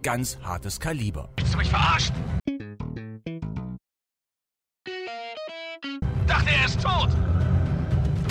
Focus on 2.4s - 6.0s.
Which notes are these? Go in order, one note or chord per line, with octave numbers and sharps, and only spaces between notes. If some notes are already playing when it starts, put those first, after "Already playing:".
C#4
G#2
D#1
A2
E3
G#1
B1
F#4
A#4 F5
D#5
E4
C#4